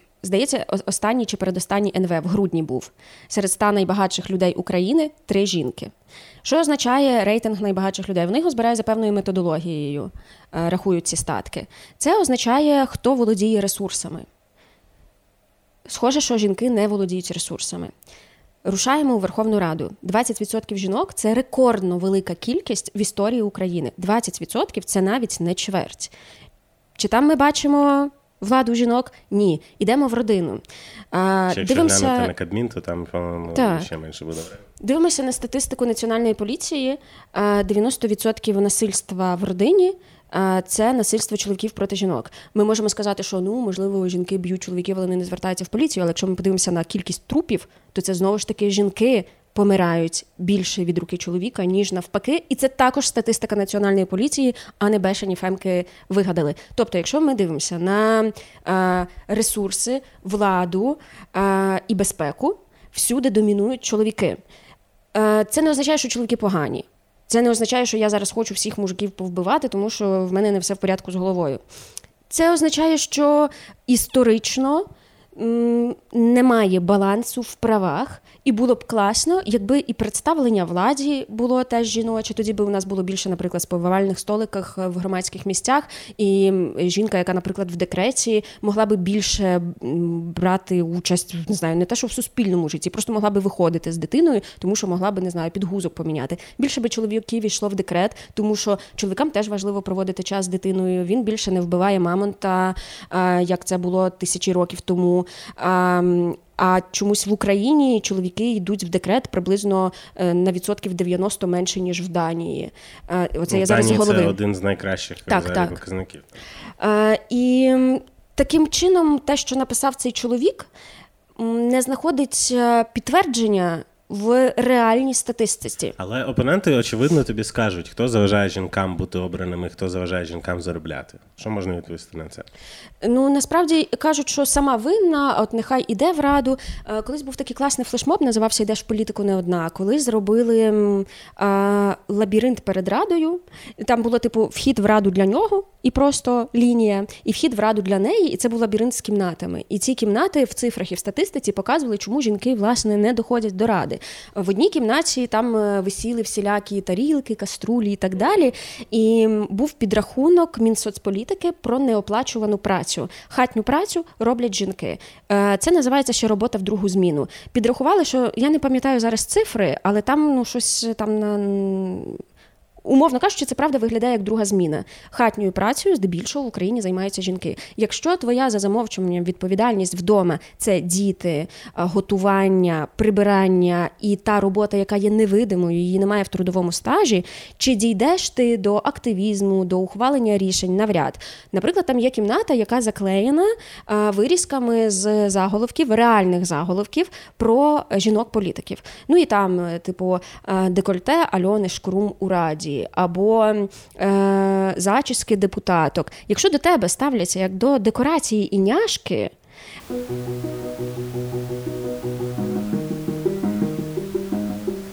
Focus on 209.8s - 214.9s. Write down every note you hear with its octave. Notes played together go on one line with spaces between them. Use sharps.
B3
B2
B2
D#4
B3
B2
B2
B2
B2
B2
D#4
B3
B2
B2
G#2
G#2
D#3
D#3
D#3
G3
G#2
D#3
D#3
G3
G3
G#2
G#2
G3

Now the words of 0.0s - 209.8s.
здається, останній чи передостанній НВ в грудні був. Серед 100 найбагатших людей України три жінки. Що означає рейтинг найбагатших людей? Вони його збирають за певною методологією, е, рахують ці статки. Це означає, хто володіє ресурсами. Схоже, що жінки не володіють ресурсами. Рушаємо у Верховну Раду. 20% жінок це рекордно велика кількість в історії України. 20% це навіть не чверть. Чи там ми бачимо владу жінок? Ні. Ідемо в родину. А, якщо дивимося... глянути на Кабмін, то там, по-моєму, Так. ще менше буде. Дивимося на статистику національної поліції. Е, 90% насильства в родині це насильство чоловіків проти жінок. Ми можемо сказати, що ну можливо жінки б'ють чоловіків, але вони не звертаються в поліцію. Але якщо ми подивимося на кількість трупів, то це знову ж таки жінки. Помирають більше від руки чоловіка, ніж навпаки, і це також статистика національної поліції, а не бешені фемки вигадали. Тобто, якщо ми дивимося на е, ресурси, владу е, і безпеку, всюди домінують чоловіки. Е, Це не означає, що чоловіки погані. Це не означає, що я зараз хочу всіх мужиків повбивати, тому що в мене не все в порядку з головою. Це означає, що історично немає балансу в правах, і було б класно, якби і представлення владі було теж жіноче. Тоді би у нас було більше, наприклад, сповивальних столиках е, в громадських місцях, і жінка, яка, наприклад, в декреті, могла би більше брати участь, не знаю, не те, що в суспільному житті, просто могла би виходити з дитиною, тому що могла би не знаю, підгузок поміняти. Більше би чоловіків йшло в декрет, тому що чоловікам теж важливо проводити час з дитиною. Він більше не вбиває мамонта, як це було тисячі років тому. А, а чомусь в Україні чоловіки йдуть в декрет приблизно е, на відсотків 90 менше, ніж в Данії. Е, Оце Ну, я зараз голови. Це один з найкращих Так, так. показників. Е, і таким чином, те, що написав цей чоловік, не знаходить підтвердження в реальній статистиці. Але опоненти, очевидно, тобі скажуть, хто заважає жінкам бути обраними, хто заважає жінкам заробляти. Що можна відповісти на це? Ну насправді кажуть, що сама винна, от нехай іде в раду. Е, Колись був такий класний флешмоб, називався Йдеш в політику не одна. Коли зробили а, лабіринт перед радою. Там було типу вхід в раду для нього і просто лінія, і вхід в раду для неї, і це був лабіринт з кімнатами. І ці кімнати в цифрах і в статистиці показували, чому жінки власне не доходять до ради. В одній кімнаті там е, висіли всілякі тарілки, каструлі і так далі. І був підрахунок Мінсоцполітики про неоплачувану працю. Хатню працю роблять жінки. Е, Це називається ще робота в другу зміну. Підрахували, що я не пам'ятаю зараз цифри, але там ну щось там на. Умовно кажучи, це правда виглядає як друга зміна. Хатньою працею здебільшого в Україні займаються жінки. Якщо твоя за замовчуванням відповідальність вдома це діти, готування, прибирання і та робота, яка є невидимою, її немає в трудовому стажі, чи дійдеш ти до активізму, до ухвалення рішень навряд. Наприклад, там є кімната, яка заклеєна вирізками з заголовків, реальних заголовків про жінок-політиків. Ну і там, е, типу, е, декольте Альони Шкрум у Раді, або е, зачіски депутаток. Якщо до тебе ставляться як до декорації і няшки.